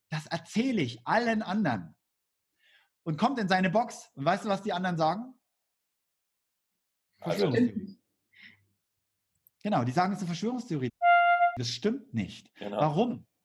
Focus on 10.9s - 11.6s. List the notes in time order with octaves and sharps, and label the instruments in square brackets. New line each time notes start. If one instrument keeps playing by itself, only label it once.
[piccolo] F5
F5